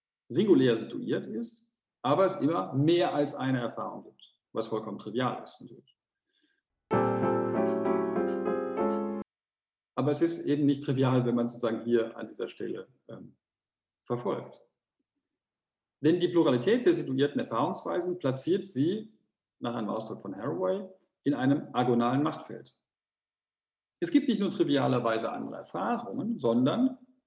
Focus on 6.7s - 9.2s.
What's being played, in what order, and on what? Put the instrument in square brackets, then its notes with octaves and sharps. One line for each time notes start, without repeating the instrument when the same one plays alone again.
[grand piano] A#2 G3 C4 F4 A4
A#2 G3 C4 F4 A4
F#3 A3 C#4 E4 G4
F#3 A3 C#4 E4 G4
G3 C4 F4 G#4
G3 C4 F4 G#4
G#3 C#4 F4 A4 C#5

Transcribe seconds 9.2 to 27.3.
Aber es ist eben nicht trivial, wenn man sozusagen hier an dieser Stelle ähm, verfolgt. Denn die Pluralität der situierten Erfahrungsweisen platziert sie, nach einem Ausdruck von Haraway, in einem agonalen Machtfeld. Es gibt nicht nur trivialerweise andere Erfahrungen, sondern,